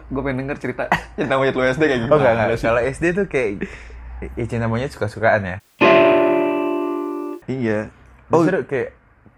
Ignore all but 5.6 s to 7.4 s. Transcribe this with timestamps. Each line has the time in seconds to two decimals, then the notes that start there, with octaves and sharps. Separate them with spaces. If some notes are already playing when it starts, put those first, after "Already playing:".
5.81 D4 F4 G4 C5 C#5 E5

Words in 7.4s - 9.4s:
iya. Oh, oh Justru kayak